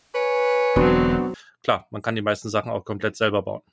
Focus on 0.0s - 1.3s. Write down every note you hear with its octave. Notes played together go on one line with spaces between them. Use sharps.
B4 C#5 G#5
E1 D3 F#3 B3 C4 D4 F#4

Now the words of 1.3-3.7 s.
klar, man kann die meisten Sachen auch komplett selber bauen.